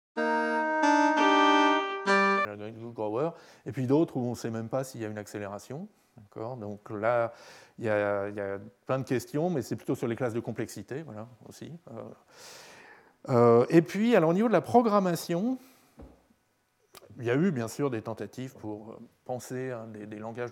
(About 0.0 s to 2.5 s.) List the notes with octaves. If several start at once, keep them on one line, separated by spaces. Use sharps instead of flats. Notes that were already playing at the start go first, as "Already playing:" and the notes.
A#3 D#4
D4
D4 G4
G3 D5